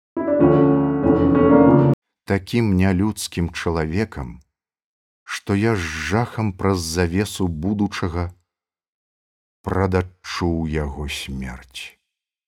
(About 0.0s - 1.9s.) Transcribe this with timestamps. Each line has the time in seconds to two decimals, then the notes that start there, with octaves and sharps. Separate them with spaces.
0.17 E4
0.27 D4
0.39 D2 D3 F3 A3 C#4
1.03 F1 E2 E3 A3 C#4
1.35 A3 C#4
1.50 A#3 D4
1.66 C#3 F3